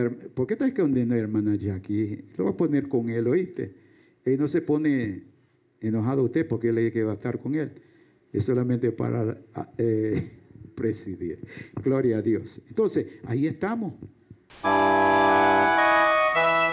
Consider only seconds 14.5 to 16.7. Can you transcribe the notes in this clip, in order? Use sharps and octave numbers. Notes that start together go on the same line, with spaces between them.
G2 E4 G#5 D6
F#5
D#5 C#6
E3 B4 E5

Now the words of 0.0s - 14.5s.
¿por qué está escondiendo hermana Jackie? Lo va a poner con él, ¿oíste? Él no se pone enojado usted porque le que va a estar con él. Es solamente para ah, eh, presidir. Gloria a Dios. Entonces, ahí estamos.